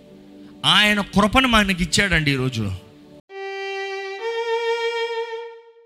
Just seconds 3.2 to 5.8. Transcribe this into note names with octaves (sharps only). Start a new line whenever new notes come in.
G4
A#4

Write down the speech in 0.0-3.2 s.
ఆయన కృపను మనకి ఇచ్చాడండి ఈరోజు.